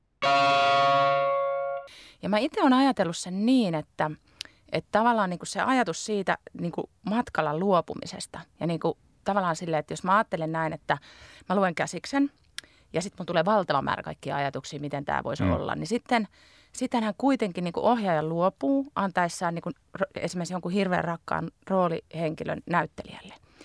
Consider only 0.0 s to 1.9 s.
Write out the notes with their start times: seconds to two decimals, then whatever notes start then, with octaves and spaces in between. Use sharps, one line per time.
0.23 C#5 F5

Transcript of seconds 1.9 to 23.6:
Ja mä itse olen ajatellut sen niin, että, että tavallaan niin kuin se ajatus siitä niin kuin matkalla luopumisesta ja niin kuin tavallaan silleen, että jos mä ajattelen näin, että mä luen käsiksen ja sitten mun tulee valtava määrä kaikkia ajatuksia, miten tämä voisi mm. olla, niin sitten sitten hän kuitenkin niin ohjaaja luopuu antaessaan niin kuin, esimerkiksi jonkun hirveän rakkaan roolihenkilön näyttelijälle.